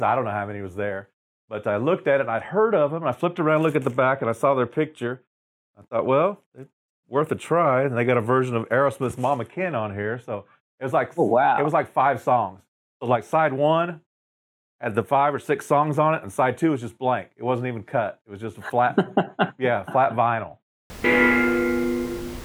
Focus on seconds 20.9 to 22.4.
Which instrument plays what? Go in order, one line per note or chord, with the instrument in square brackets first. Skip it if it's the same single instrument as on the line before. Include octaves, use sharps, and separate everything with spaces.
[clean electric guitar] B3 F4 G#4 A#4 B4